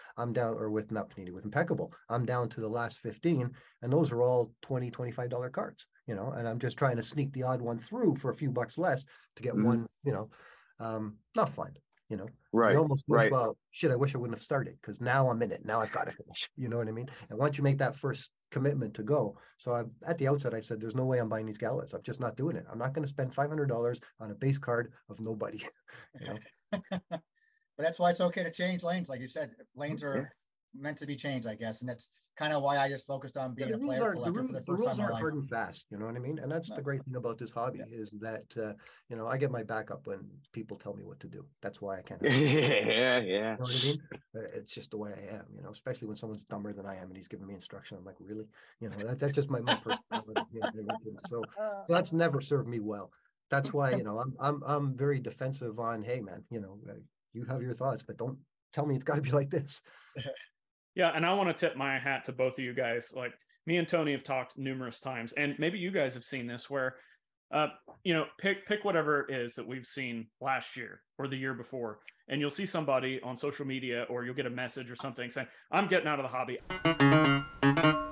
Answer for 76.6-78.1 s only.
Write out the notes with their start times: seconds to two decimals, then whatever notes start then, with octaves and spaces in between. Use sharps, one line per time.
76.70 F#3
76.85 E3
77.00 C#3
77.12 D#3
77.24 C#3
77.63 C#3
77.77 E3
77.83 D#3